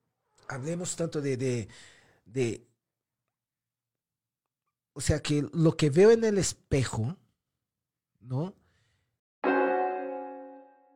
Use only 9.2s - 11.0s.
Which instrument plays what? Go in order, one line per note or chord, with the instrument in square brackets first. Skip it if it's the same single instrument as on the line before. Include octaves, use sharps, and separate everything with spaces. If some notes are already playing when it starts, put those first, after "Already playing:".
[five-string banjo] C#4 F#4 C5 F#5